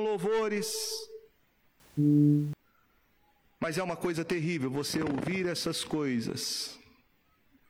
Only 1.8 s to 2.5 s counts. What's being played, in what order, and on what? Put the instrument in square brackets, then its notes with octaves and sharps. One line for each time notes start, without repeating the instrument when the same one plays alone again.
[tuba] D3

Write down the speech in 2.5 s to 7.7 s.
Mas é uma coisa terrível você ouvir essas coisas